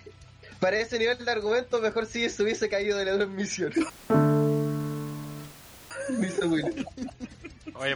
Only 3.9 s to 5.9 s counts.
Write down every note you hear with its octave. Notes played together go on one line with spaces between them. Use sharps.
D3 A3